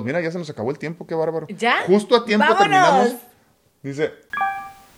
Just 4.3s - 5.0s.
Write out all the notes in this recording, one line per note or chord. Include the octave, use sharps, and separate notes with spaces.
G5 D6 G#6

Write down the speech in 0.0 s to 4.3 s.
Mira, ya se nos acabó el tiempo, qué bárbaro. ¿Ya? Justo a tiempo Vámonos. terminamos. Dice,